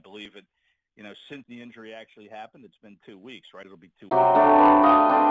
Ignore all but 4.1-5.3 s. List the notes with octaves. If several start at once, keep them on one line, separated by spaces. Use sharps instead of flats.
C3 F#3 C4 G4
A3 D4
B4
D#5 F5 G5
C4 D4